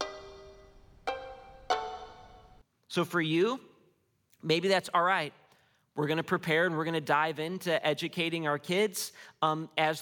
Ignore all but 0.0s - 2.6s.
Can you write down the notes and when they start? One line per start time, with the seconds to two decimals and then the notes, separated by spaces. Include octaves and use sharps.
0.01 G4 D#5
1.07 C5 G5
1.70 A3 A4 F#5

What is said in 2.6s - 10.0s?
So for you, maybe that's all right. We're going to prepare and we're going to dive into educating our kids um, as